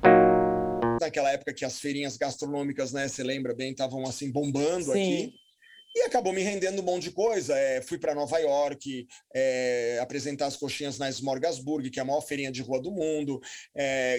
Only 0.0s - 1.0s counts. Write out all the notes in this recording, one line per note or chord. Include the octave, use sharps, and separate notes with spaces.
A#2 F#3 A#3 D#4
A#2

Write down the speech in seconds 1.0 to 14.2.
naquela época que as feirinhas gastronômicas, né? Você lembra bem, estavam assim bombando Sim. aqui. E acabou me rendendo um monte de coisa. É, fui para Nova York é, apresentar as coxinhas na Smorgasburg, que é a maior feirinha de rua do mundo. É,